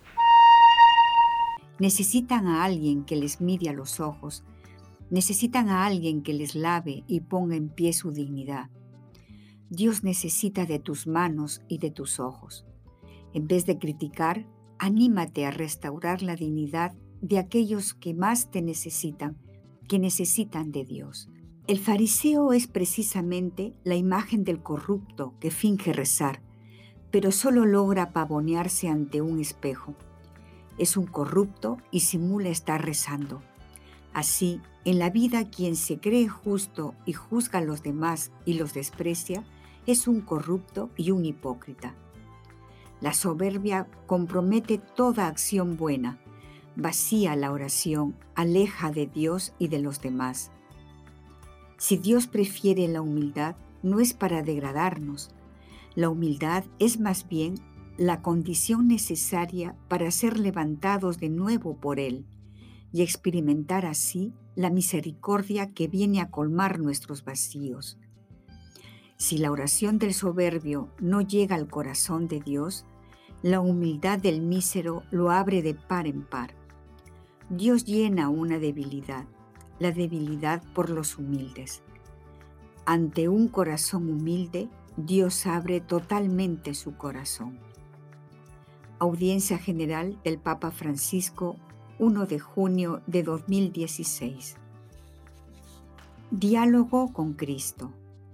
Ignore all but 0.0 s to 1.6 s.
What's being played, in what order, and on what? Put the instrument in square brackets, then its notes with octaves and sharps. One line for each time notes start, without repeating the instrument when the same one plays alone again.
[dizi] A#5